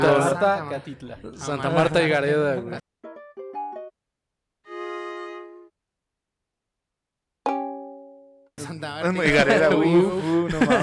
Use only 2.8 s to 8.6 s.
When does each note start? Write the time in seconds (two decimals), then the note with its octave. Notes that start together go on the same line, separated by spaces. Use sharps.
3.04 E4 A#4 C#5 D#5
3.16 D5
3.37 G4 C5
3.53 D4 F#5 G#5
3.72 F#4 D#5
4.68 F4 G#4 D#5
7.46 C#4 G4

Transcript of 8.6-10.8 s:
Santa Marta. muy garera, uh, uh, no